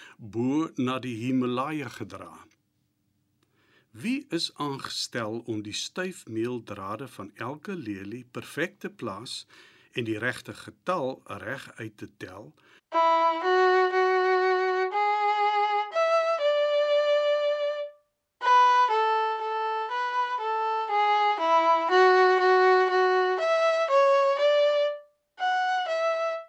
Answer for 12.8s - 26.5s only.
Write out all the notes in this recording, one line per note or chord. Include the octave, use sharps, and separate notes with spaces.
E4
F#4
F#4
G#4
E5
D5
B4
A4
A4
B4
A4
G#4
E4
F#4
F#4
F#4
E5
C#5
D5
F#5
E5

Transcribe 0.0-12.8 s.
bo na die Himalaja gedra? Wie is aangestel om die styfmeeldrade van elke lelie perfek te plaas en die regte getal reg uit te tel